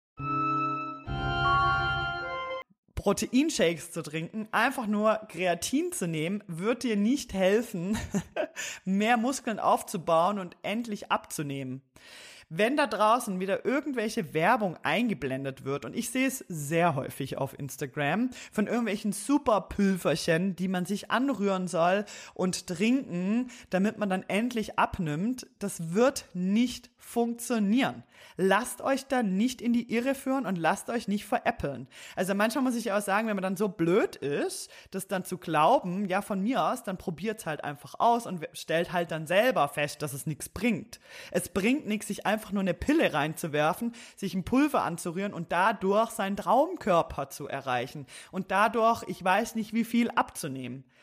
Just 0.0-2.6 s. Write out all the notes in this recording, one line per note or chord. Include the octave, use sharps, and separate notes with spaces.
C#3 D#4 E6
G1 C2 C#3 F4 G5 F6
C#6
C5 C6